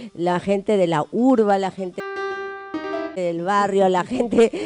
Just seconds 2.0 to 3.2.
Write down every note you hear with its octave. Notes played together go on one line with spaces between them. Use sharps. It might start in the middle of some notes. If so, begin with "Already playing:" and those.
Already playing: G4
G4
G4
D#4
G4
E4